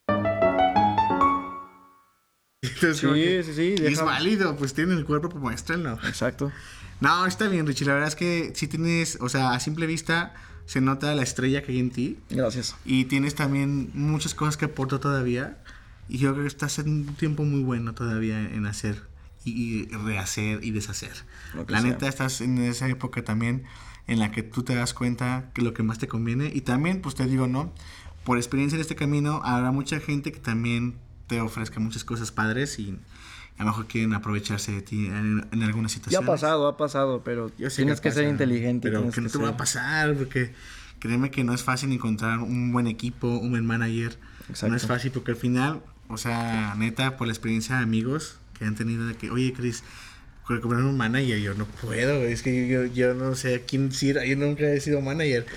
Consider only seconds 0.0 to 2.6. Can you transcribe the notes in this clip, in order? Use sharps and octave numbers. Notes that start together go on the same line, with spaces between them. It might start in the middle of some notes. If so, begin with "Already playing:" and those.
G#2 D5
E5
F#3 C#4 E5
F#5
G#2 G#5
A5
F#3 C#4
C#6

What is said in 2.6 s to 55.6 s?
entonces Sí, que- sí, sí, y Es válido, pues tienen el cuerpo, pues muéstrenlo. Exacto. No, está bien, Richie. La verdad es que sí tienes, o sea, a simple vista se nota la estrella que hay en ti. Gracias. Y tienes también muchas cosas que aporto todavía. Y yo creo que estás en un tiempo muy bueno todavía en hacer y, rehacer y deshacer. La sea. neta, estás en esa época también en la que tú te das cuenta que lo que más te conviene. Y también, pues te digo, ¿no? Por experiencia en este camino, habrá mucha gente que también te ofrezca muchas cosas padres y a lo mejor quieren aprovecharse de ti en, en alguna Ya situación. ha pasado, ha pasado, pero Yo sé tienes que, ser inteligente. Pero que no te ser- va a pasar, porque créeme que no es fácil encontrar un buen equipo, un buen manager. Exacto. No es fácil porque al final, o sea, neta, por la experiencia de amigos que han tenido de que, oye, Chris, comprar un manager. Yo no puedo, es que yo, yo no sé a quién decir, yo nunca he sido manager.